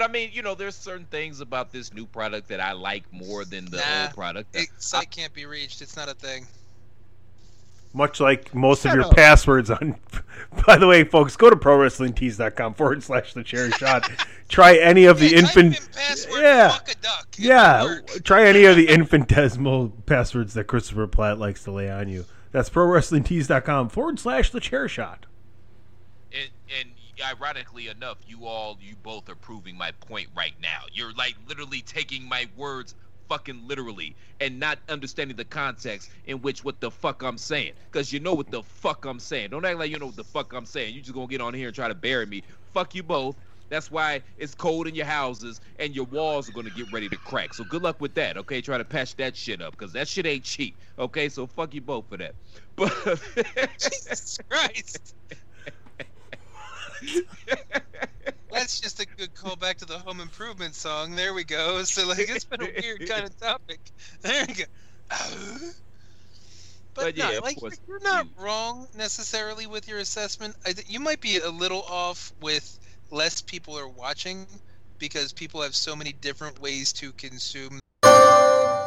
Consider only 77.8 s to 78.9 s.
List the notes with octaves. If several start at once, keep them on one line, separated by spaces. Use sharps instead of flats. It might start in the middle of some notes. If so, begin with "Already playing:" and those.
C4 D4 C5 D5